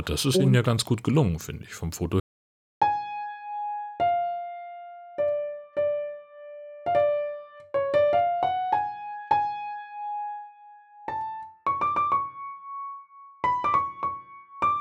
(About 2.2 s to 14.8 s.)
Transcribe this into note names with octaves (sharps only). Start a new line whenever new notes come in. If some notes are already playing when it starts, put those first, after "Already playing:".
G#5
F5
D5
D5
F5
D5
C#5
D5
F5
F#5
G#5
G#5
A5
C#6
D6
D6
C#6
B5
D6
C#6
C#6
D6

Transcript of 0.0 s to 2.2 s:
das ist Und- Ihnen ja ganz gut gelungen, finde ich, vom Foto